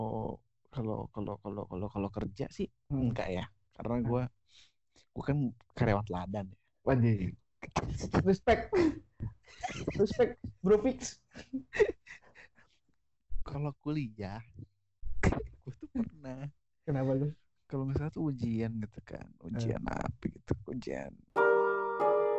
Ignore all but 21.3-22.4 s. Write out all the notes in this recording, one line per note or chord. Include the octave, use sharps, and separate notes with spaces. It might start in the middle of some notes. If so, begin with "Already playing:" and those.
G3 A#4 D6
G#4 D5